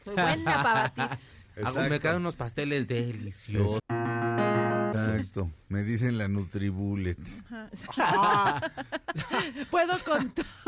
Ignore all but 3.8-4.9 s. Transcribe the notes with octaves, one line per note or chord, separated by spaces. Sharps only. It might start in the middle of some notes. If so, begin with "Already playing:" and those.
A#2
A#2
A#2
G#3
A#2
G#3